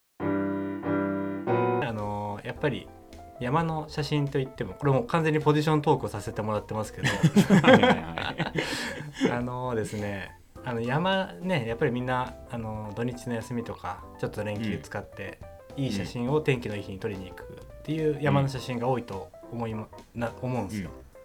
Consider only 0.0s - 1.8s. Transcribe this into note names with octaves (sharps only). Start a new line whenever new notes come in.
G2 E3 G3
G2 E3 G3
A#2 F#3 B3 F#4 B4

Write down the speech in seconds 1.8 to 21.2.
あのやっぱり山の写真といってもこれもう完全にポジショントークをさせてもらってますけど。あのですねあの山ねやっぱりみんなあの土日の休みとかちょっと連休使って、いい写真を天気のいい日に撮りに行くっていう山の写真が多いと思いまな思うんですよ、うん